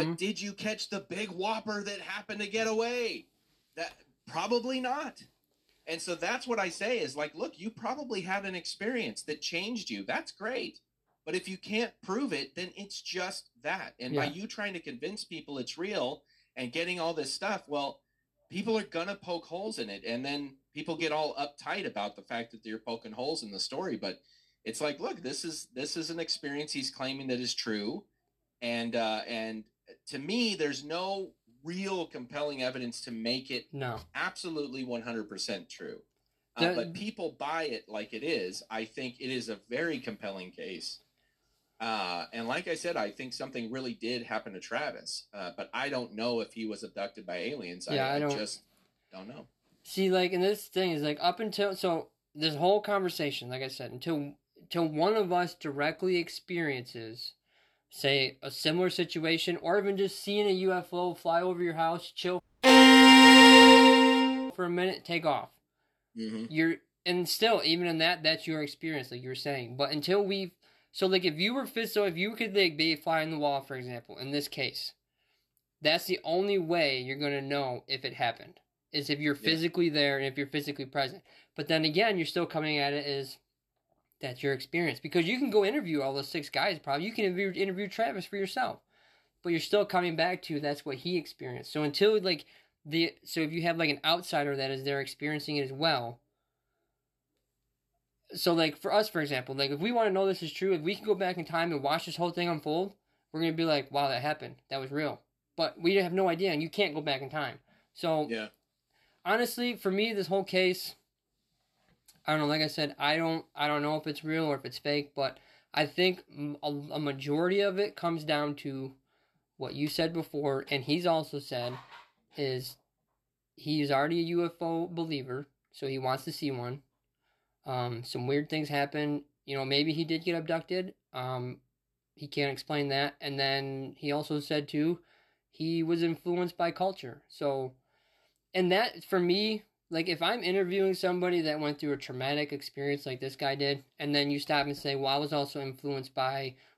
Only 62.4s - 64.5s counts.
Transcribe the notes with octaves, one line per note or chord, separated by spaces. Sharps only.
C4 A#4